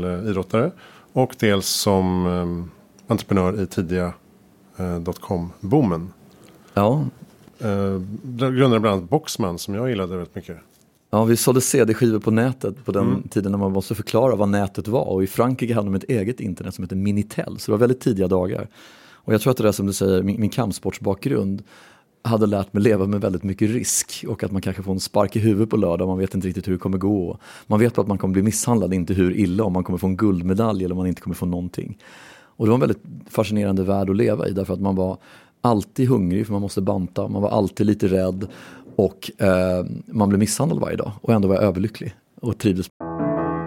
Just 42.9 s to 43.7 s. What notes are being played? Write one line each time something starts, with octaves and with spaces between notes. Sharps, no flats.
E2
D3 A3 E4
E2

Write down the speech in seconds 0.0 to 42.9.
eh, idrottare. Och dels som eh, entreprenör i tidiga eh, dotcom-boomen. Ja, Eh, grundade bland annat Boxman som jag gillade väldigt mycket. Ja, vi sålde CD-skivor på nätet på den tiden när man måste förklara vad nätet var. Och i Frankrike hade de ett eget internet som heter Minitel, så det var väldigt tidiga dagar. Och jag tror att det där som du säger, min, min kampsportsbakgrund hade lärt mig leva med väldigt mycket risk och att man kanske får en spark i huvudet på lördag, man vet inte riktigt hur det kommer gå. Man vet bara att man kommer bli misshandlad, inte hur illa, om man kommer få en guldmedalj eller om man inte kommer få någonting. Och det var en väldigt fascinerande värld att leva i därför att man var alltid hungrig för man måste banta, man var alltid lite rädd och eh, man blev misshandlad varje dag och ändå var jag överlycklig och trivdes